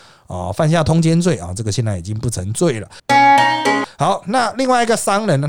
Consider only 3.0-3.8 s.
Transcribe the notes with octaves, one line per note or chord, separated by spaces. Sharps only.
C#4
D#4
G#3 C#4